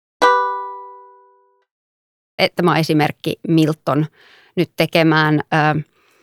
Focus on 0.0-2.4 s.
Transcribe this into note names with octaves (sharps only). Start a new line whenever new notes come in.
G4 B4